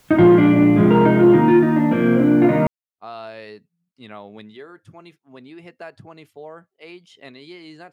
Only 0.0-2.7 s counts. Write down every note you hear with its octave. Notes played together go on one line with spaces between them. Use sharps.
D#4
A#2 F3 G#3 F4
D4
D4
C3 F3 G#3
A#4
D#4
F4
D#3 A#3 D#4
F4
D#4
D4
C3 F3 A#3 C4
D4
F4
D#3 G3 A#3 D#4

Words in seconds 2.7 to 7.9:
Uh, you know, when you're 20, when you hit that 24 age, and he, he's not